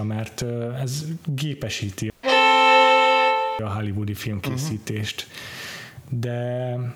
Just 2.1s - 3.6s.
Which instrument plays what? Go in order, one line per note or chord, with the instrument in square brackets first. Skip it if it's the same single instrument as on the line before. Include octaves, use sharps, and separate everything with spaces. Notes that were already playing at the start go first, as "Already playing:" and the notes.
[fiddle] C4 A4